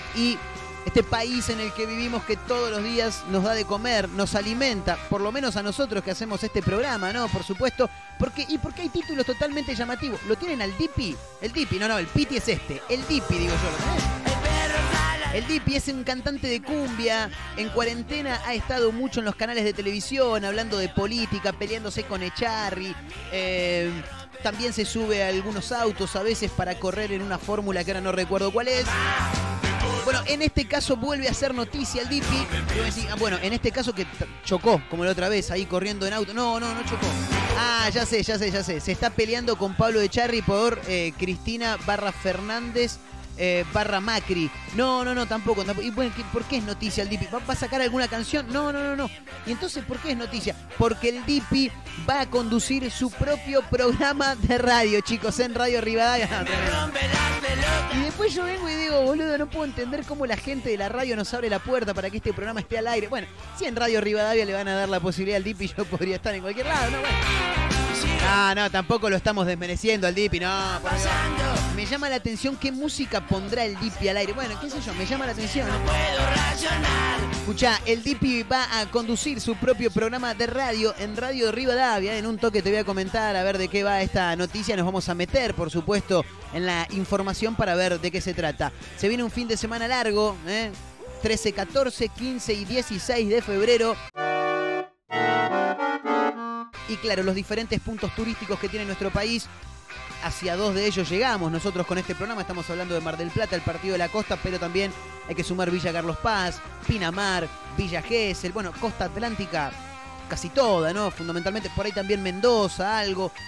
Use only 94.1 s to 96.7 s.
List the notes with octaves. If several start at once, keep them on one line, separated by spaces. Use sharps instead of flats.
D#3 F#4 D5
A#2 D#3 A3 E5 F#5 A#5
G3 C4 D4 F4 F#4
C#4 D4 A#4
A#3 B3 C#4 D4 G#4 A4
A#3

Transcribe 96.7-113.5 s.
Y claro, los diferentes puntos turísticos que tiene nuestro país hacia dos de ellos llegamos nosotros con este programa. Estamos hablando de Mar del Plata, el Partido de la Costa, pero también hay que sumar Villa Carlos Paz, Pinamar, Villa Gesell, bueno, Costa Atlántica, casi toda, ¿no? Fundamentalmente por ahí también Mendoza, algo,